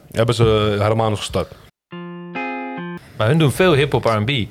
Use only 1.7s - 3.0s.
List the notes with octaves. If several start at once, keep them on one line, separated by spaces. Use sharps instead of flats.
F3
C4 F4 G#4
F3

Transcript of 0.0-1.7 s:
Hebben ze Hermanus gestart.